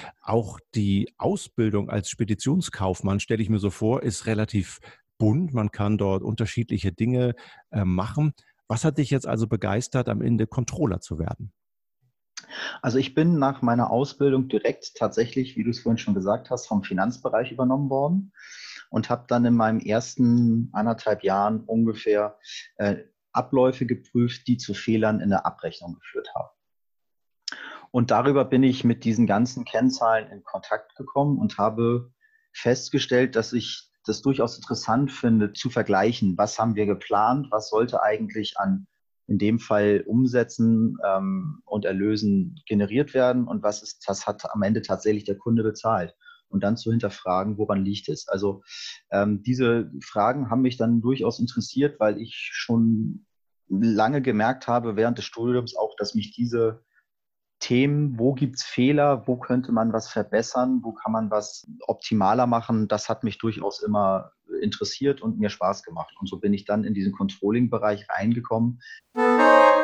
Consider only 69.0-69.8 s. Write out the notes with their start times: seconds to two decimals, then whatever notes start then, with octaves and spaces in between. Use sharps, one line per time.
69.17 B3 A4
69.38 D#4 C5 C#5 G#5 A#5